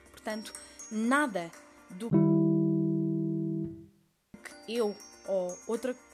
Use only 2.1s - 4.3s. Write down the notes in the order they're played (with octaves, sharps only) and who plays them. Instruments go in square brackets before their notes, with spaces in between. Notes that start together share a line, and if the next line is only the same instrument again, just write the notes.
[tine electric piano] D#3 G3 E4